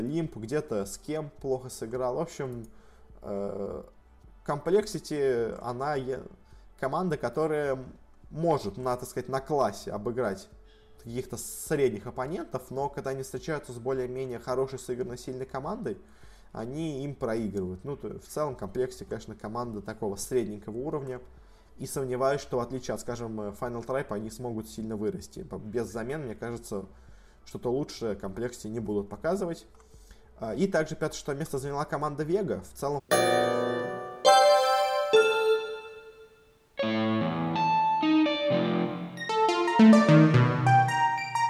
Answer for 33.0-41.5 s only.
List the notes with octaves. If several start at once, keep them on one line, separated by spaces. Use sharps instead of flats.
A#1 B2 D5 D#5 F#5
C5 D5 G5 C6 E6 G6
A4 F6
A2 C#5
E2
A5
D#4
D5
C3 F3
A#6
A4
F4
A#5
A3
D5
D#3
B2
G5
A#5
D7
A#5